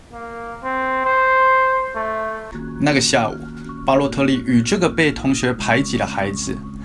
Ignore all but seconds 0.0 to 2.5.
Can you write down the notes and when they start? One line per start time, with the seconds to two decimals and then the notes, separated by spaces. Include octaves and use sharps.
0.13 A#3
0.64 C4
1.05 C5
1.96 A3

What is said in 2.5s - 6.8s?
那个下午，巴洛特利与这个被同学排挤的孩子。